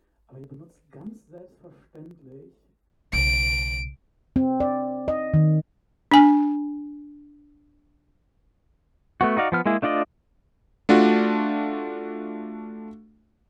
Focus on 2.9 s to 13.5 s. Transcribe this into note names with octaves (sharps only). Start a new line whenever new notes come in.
B1 C#3 D7
C4
D5
D#5
D#3
D4 G#5
A3 B3 F#4
D#4 F#4 D5 F5
F3 B3 F6
G#3 A#3 E4 G#4
A3 D4 F4 D5 D#5
A3 D4 F4 F#4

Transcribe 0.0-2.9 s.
aber ihr benutzt ganz selbstverständlich